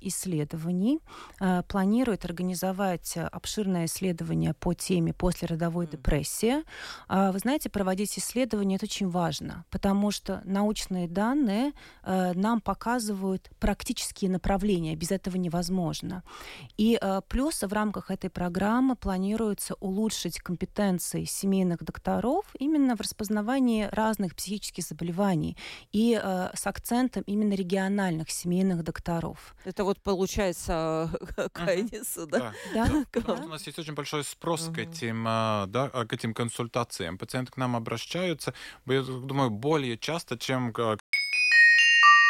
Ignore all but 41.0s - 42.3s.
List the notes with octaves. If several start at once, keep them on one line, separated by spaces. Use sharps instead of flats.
C#7
D#7
A#6
F7
D6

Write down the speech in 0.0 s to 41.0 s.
исследований э, планирует организовать обширное исследование по теме послеродовой mm. депрессии. Э, вы знаете, проводить исследования это очень важно, потому что научные данные э, нам показывают практические направления. Без этого невозможно. И э, плюс в рамках этой программы планируется улучшить компетенции семейных докторов именно в распознавании разных психических заболеваний и э, с акцентом именно региональных семейных докторов. Это вот получается к Айнису, да? Да. да. У нас есть очень большой спрос к этим, э, да, к этим консультациям. Пациенты к нам обращаются, я думаю, более часто, чем к